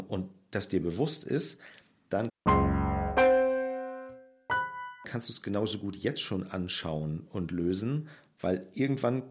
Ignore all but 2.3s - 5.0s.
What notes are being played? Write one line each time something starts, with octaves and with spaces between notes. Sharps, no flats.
F#1 C#2 C6
C4 C5 F#5 C6 G6 D7
B5 F#6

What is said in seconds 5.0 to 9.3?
kannst du es genauso gut jetzt schon anschauen und lösen, weil irgendwann